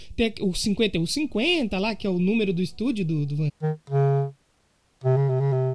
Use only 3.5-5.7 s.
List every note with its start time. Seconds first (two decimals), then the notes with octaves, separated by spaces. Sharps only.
3.62 D#3
3.90 C#3
5.04 C3
5.17 C#3
5.29 C3
5.40 C#3
5.52 C3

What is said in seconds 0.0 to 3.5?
Tem o 50, o 50 lá, que é o número do estúdio do, do Van